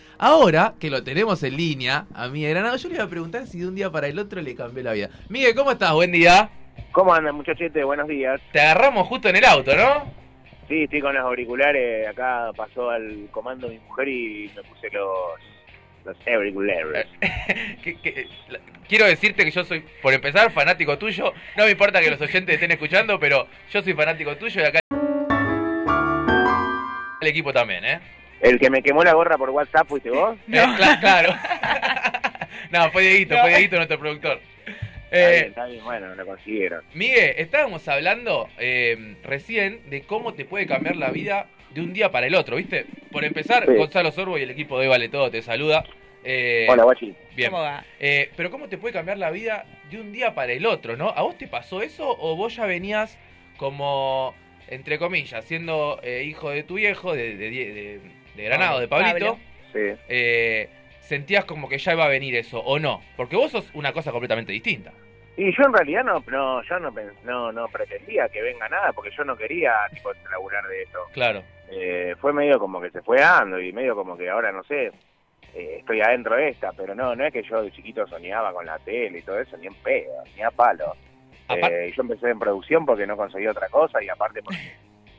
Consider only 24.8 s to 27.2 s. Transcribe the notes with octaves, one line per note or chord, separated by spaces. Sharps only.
C#4 D4
G#2 C#4 E5 C#6 A6
E4 G#4
D2 E4 C#6 D6 F6
F#1 F2 F#4 G6
B5 C6 D6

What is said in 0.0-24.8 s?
Ahora que lo tenemos en línea, a mí de Granado, yo le iba a preguntar si de un día para el otro le cambió la vida. Miguel, ¿cómo estás? Buen día. ¿Cómo andan, muchachete? Buenos días. Te agarramos justo en el auto, ¿no? Sí, estoy con los auriculares. Acá pasó al comando mi mujer y me puse los, los auriculares. que- que- la- quiero decirte que yo soy, por empezar, fanático tuyo. No me importa que los oyentes estén escuchando, pero yo soy fanático tuyo y acá